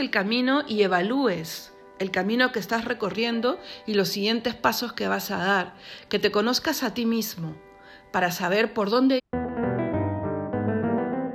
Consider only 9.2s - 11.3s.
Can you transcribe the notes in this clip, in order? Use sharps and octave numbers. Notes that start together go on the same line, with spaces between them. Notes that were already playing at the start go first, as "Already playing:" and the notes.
E2 B3
B3
A#3
B2 G3 B3
E4
G2 D#4
D3 G3
G#2 B3
A3
E3 G3 A#3
B3
C4